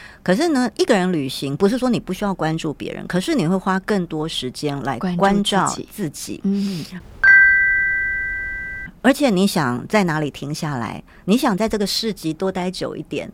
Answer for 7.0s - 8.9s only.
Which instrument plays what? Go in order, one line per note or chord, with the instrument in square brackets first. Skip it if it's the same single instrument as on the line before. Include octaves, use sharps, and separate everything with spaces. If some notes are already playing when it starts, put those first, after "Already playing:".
[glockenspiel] G6 B6